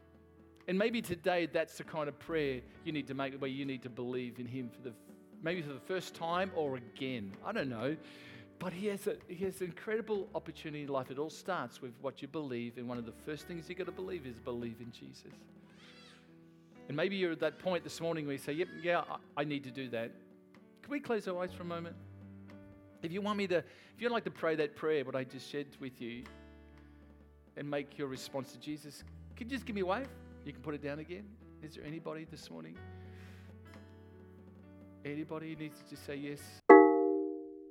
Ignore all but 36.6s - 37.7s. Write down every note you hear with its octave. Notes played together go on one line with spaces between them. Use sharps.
D#4 G4 A#4 F5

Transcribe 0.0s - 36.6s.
And maybe today that's the kind of prayer you need to make where you need to believe in Him for the maybe for the first time or again. I don't know. But he has, a, he has an incredible opportunity in life. It all starts with what you believe. And one of the first things you've got to believe is believe in Jesus. And maybe you're at that point this morning where you say, Yep, yeah, I, I need to do that. Can we close our eyes for a moment? If you want me to, if you'd like to pray that prayer, what I just shared with you, and make your response to Jesus, can you just give me a wave? You can put it down again. Is there anybody this morning? Anybody who needs to say yes